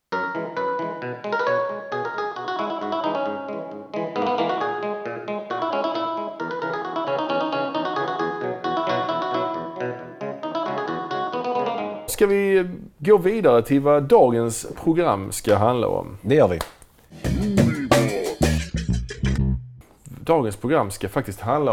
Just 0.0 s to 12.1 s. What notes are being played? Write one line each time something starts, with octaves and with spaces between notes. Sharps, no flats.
F#2 A#4
E3 G#3
F#2 B4
E3 G#3
B2
G#3
A#4
B4
B2 C#5
G#3
B2 G#4
A#4
G#3 G#4
B2 F#4
F#4
G#3 E4
E4
G#2 F#4
E4
E3 G#3 D#4
C#4
G#2
E3 G#3
G#2
E3 G#3
G#2 B3
A#3
B3
E3 G#3 A#3
F#4
A#2 G#4
G#3
A#2
G#3
A#2 F#4
E4
G#3 C#4
E4
A#2 E4
G#3
E2 A#4
B4
C#3 E3 A#4
G#4
E2 F#4
E4
C#3 E3 C#4
D#4
E2 C#4
D#4
C#3 E3 C#4
E2 D#4
F#4
C#3 E3 G#4
F#4
E2 G#4
B2 F#3
E2 F#4
E4
B2 F#3 F#4
E2 E4
F#4
B2 F#3 E4
E2
B2 F#3
E2
C#3 G#3
E2 D#4
E4
C#3 G#3 F#4
G#4
E2 F#4
C#3 G#3 F#4
E2 B3
B3
C#3 G#3 B3
A#3
G#2 G#3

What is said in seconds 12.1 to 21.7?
ska vi gå vidare till vad dagens program ska handla om? Det gör vi. Dagens program ska faktiskt handla